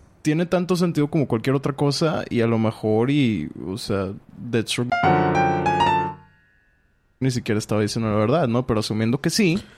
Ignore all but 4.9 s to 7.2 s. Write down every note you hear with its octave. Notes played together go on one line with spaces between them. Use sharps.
F5
F#2 D3 F3 F#5
G5
G#5
A#5
A5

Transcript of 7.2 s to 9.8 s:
ni siquiera estaba diciendo la verdad, ¿no? Pero asumiendo que sí,